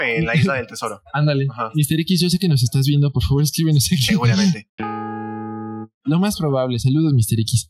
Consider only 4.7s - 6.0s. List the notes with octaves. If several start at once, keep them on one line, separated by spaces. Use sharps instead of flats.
A2 G#4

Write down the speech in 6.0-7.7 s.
Lo más probable. Saludos, Mr. X.